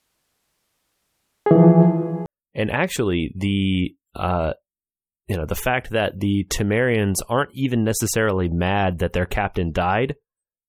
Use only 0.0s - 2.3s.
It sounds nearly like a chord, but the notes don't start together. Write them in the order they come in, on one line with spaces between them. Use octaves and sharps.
G#4 E3 F3